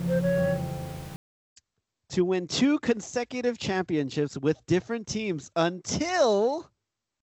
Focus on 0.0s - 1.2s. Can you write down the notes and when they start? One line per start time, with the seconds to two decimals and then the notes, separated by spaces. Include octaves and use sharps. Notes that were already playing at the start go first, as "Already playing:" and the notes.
Already playing: E2 C#3 F3 A#3
0.08 C5
0.22 C#5
0.36 F2 E3 G3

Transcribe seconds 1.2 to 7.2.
to win two consecutive championships with different teams until